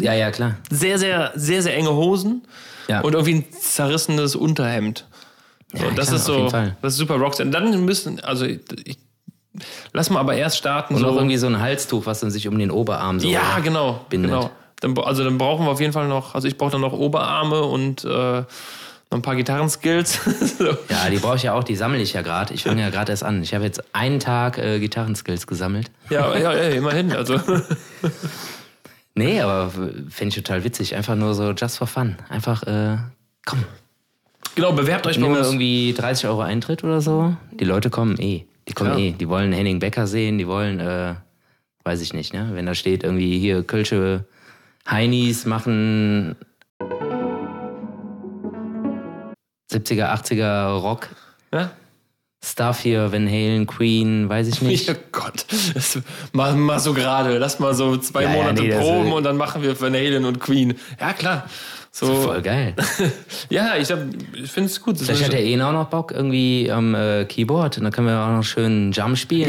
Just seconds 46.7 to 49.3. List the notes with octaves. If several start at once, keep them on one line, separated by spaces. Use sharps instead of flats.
F#2 B4
B4
D3 A4
B3
F#2 B3
F#2
G#2
G#2
G#2
F#3
F#2 G#3
A3
F#2
A3
F#2 C#4
E3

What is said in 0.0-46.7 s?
Ja, ja, klar. Sehr, sehr, sehr, sehr enge Hosen Ja. und irgendwie ein zerrissenes Unterhemd. So, Ja, das klar, ist so, das ist super Rockstar. Dann müssen, also ich, ich, lass mal aber erst starten. Und so, auch irgendwie so ein Halstuch, was dann sich um den Oberarm so ja, genau, bindet. genau. Dann, also dann brauchen wir auf jeden Fall noch, also ich brauche dann noch Oberarme und äh, noch ein paar Gitarrenskills. so. Ja, die brauche ich ja auch, die sammle ich ja gerade. Ich fange ja gerade erst an. Ich habe jetzt einen Tag äh, Gitarrenskills gesammelt. ja, ja, ja, immerhin. Also Nee, aber fände ich total witzig. Einfach nur so just for fun. Einfach, äh, komm, genau, bewerbt euch bei nehmen wir uns. irgendwie 30 Euro Eintritt oder so. Die Leute kommen eh. Die kommen Klar. eh. Die wollen Henning Becker sehen, die wollen, äh, weiß ich nicht, ne? Wenn da steht irgendwie hier Kölsche Heinis machen